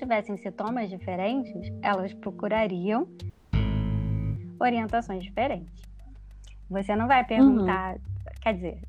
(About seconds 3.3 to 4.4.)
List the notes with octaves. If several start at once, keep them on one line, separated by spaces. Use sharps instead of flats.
G#1 A2